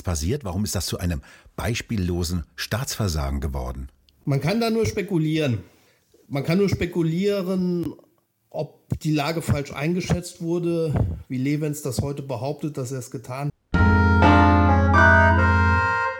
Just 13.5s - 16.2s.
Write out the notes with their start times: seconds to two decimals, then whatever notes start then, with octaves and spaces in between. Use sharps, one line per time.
13.74 F2 G#2 A#4
14.22 F3 D4 F6
14.67 C#4
14.94 D#4 E4 D6 F#6
15.38 A#4 C5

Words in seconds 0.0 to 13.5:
passiert? Warum ist das zu einem beispiellosen Staatsversagen geworden? Man kann da nur spekulieren. Man kann nur spekulieren, ob die Lage falsch eingeschätzt wurde, wie Levens das heute behauptet, dass er es getan